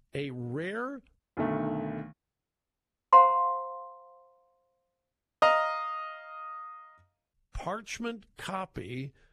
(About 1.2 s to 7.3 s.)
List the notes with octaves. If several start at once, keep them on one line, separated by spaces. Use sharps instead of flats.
B1 D3 D#3 A3
C5 F5 F#5 A#5 C6
D#5 F5 A#5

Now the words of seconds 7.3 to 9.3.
parchment copy